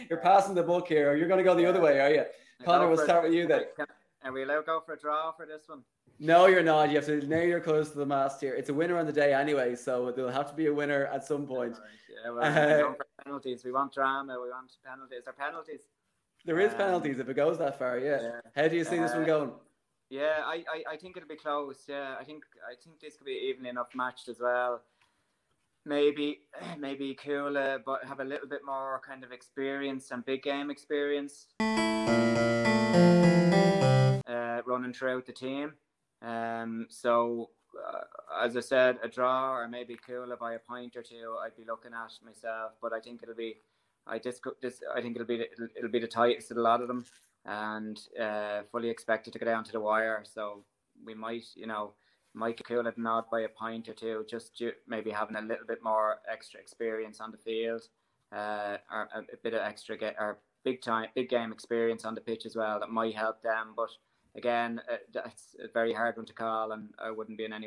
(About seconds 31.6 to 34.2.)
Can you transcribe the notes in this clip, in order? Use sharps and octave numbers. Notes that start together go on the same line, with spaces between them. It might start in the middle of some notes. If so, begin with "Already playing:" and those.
Already playing: A3
E4
A#2
A#2
A3
F3
E3
G3
C3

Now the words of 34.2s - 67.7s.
uh, running throughout the team. Um, so uh, as I said, a draw or maybe Cuala by a point or two, I'd be looking at myself. But I think it'll be, I just this, I think it'll be it'll, it'll be the tightest of a lot of them, and uh, fully expected to go down to the wire. So we might, you know, might Cuala nod by a point or two, just maybe having a little bit more extra experience on the field, uh, or a, a bit of extra get or big time, big game experience on the pitch as well. That might help them, but again, uh, that's a very hard one to call, and I wouldn't be in any